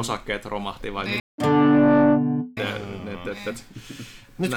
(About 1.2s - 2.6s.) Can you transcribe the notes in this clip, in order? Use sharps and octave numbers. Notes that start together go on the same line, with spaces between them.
B2 D3 D4